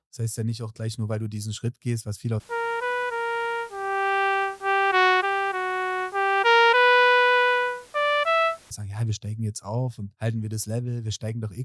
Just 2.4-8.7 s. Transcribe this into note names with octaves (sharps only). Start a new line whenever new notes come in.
A#4
B4
A#4
G4
G4
F#4
G4
F#4
G4
A#4
B4
D5
E5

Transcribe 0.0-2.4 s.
Das heißt ja nicht auch gleich nur, weil du diesen Schritt gehst, was viele auch